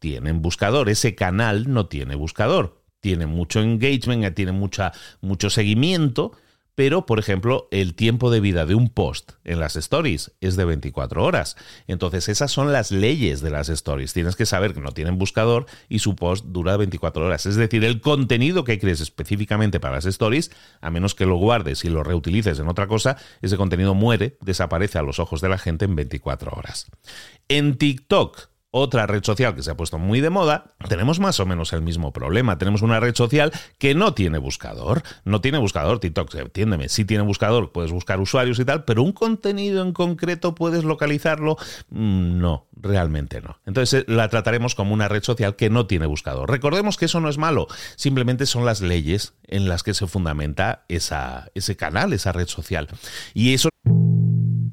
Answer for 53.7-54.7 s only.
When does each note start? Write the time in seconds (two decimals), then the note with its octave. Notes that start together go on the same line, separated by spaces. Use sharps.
53.86 A#2 E3